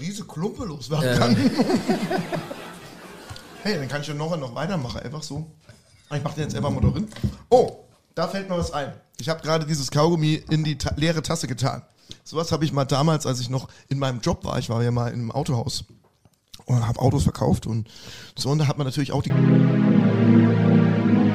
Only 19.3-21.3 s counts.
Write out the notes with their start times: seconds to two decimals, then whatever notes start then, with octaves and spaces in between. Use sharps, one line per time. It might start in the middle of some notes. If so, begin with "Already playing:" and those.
Already playing: C3 E3 G#3
19.83 A2 E3 G3 A#3
20.96 G#2 D#3 G#3 B3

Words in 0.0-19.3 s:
riese Klumpe loswerden kann? hey, dann kann ich ja noch, noch weitermachen. Einfach so. Ich mach den jetzt einfach mal da drin. Oh, da fällt mir was ein. Ich habe gerade dieses Kaugummi in die Ta leere Tasse getan. Sowas habe ich mal damals, als ich noch in meinem Job war. Ich war ja mal in einem Autohaus und habe Autos verkauft und so. Und da hat man natürlich auch die